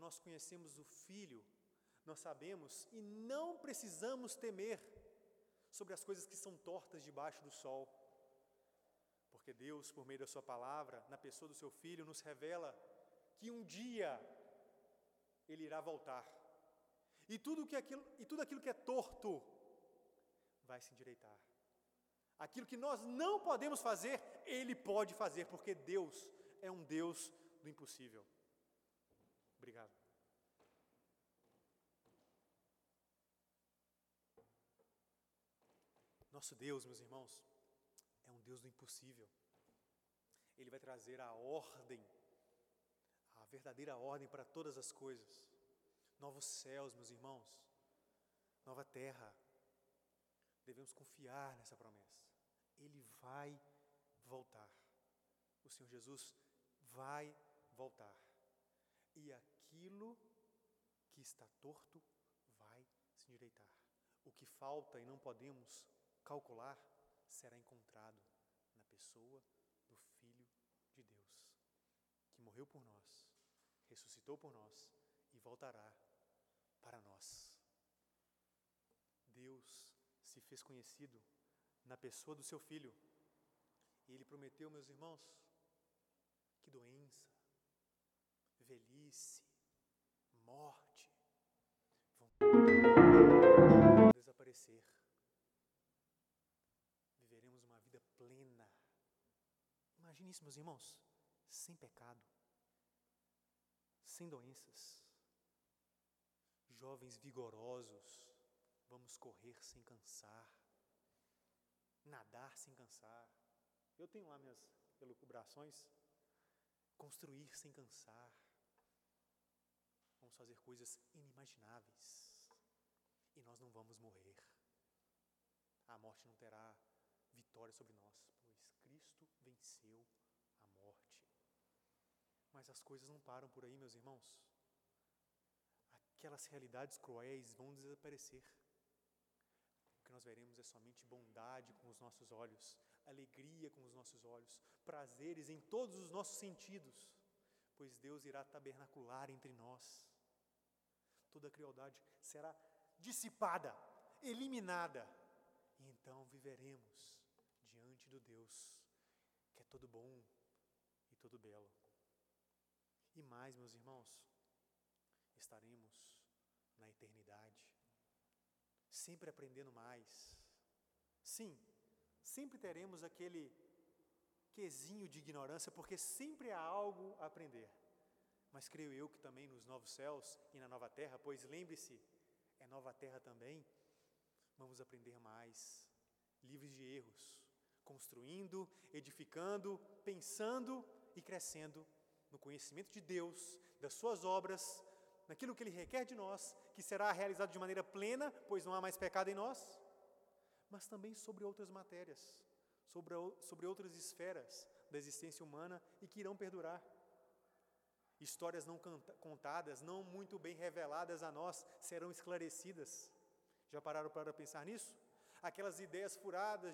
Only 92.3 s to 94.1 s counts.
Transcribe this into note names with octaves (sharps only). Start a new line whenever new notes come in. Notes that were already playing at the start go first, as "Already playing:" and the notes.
G#4
A#3
B6
A#4
A#1
A4
B4
C5
D#1
A2
E4
A3